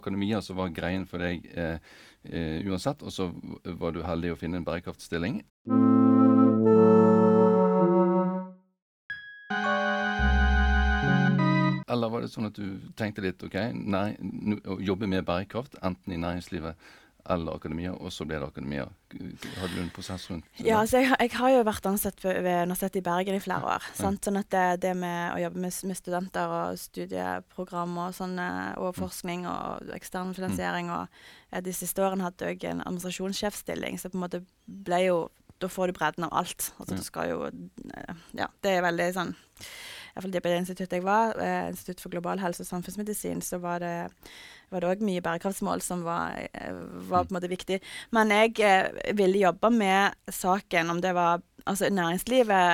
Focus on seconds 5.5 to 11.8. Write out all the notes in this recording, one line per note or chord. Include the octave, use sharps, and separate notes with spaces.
A2 C4
F#3 A4
F3
G#6
G#3 F#5 G5
D5 C#6
C2
C#3 F#3
D#4 B5